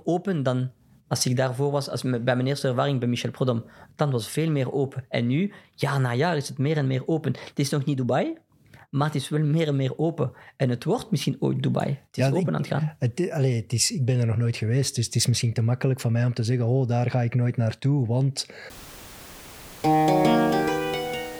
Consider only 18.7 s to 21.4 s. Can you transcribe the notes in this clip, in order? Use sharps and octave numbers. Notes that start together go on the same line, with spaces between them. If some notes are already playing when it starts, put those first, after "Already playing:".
D#3
F#3
A#3
G4
B4
F#5
A#5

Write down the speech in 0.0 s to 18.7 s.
open dan als ik daarvoor was, als bij mijn eerste ervaring bij Michel Prodom. Het land was veel meer open. En nu, jaar na jaar, is het meer en meer open. Het is nog niet Dubai, maar het is wel meer en meer open. En het wordt misschien ooit Dubai. Het is Ja, open ik- aan het gaan. Het, allee, het is, ik ben er nog nooit geweest, dus het is misschien te makkelijk van mij om te zeggen, oh, daar ga ik nooit naartoe, want